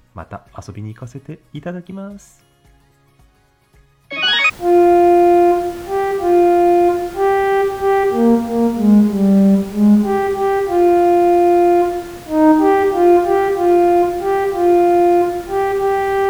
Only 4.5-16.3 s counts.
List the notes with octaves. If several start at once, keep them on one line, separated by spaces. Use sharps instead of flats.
F4
G4
F4
G4
G4
A#3
A#3
G#3
G3
G#3
G4
G4
F4
D#4
G4
F4
G4
F4
G4
F4
G4
G4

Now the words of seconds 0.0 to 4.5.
また遊びに行かせていただきます。